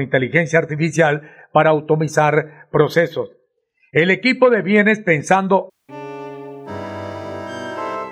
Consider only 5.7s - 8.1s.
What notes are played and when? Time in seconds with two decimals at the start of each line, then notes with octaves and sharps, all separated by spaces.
5.89 C#3 D4
6.67 G2 G3 B3 D#4 E4
7.09 G1
7.47 B2 G6
7.77 C2 A4 C5 E5